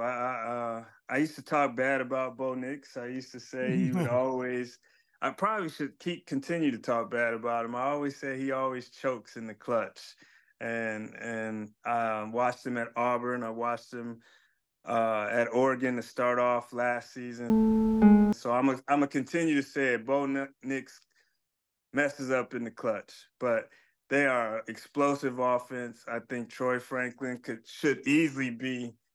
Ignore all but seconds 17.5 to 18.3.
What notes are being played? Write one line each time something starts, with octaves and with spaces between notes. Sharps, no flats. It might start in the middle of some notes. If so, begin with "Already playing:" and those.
Already playing: A3
G#3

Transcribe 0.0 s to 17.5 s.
I I, uh, I used to talk bad about Bo Nix. I used to say he would always. I probably should keep continue to talk bad about him. I always say he always chokes in the clutch, and and I watched him at Auburn. I watched him uh, at Oregon to start off last season.